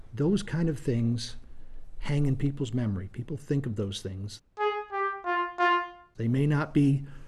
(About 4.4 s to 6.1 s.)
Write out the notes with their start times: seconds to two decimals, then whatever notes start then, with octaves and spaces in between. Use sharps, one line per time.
4.59 G#4
4.92 G4
5.25 F4
5.58 F4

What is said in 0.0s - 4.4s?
those kind of things hang in people's memory. People think of those things.